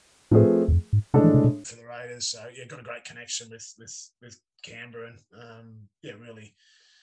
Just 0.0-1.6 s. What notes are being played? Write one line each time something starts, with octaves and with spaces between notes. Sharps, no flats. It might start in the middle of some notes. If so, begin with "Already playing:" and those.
A2 F3 A3 C4 G#4 B4
E2
F2
G#2
A2 C3 G#3 D4 A4
E3
C3
B2